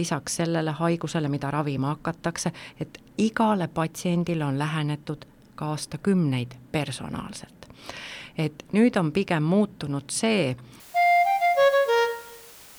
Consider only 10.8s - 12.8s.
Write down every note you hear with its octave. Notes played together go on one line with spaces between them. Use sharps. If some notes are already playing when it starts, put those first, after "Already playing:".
F5
G5
F5
C#5
C#5
A#4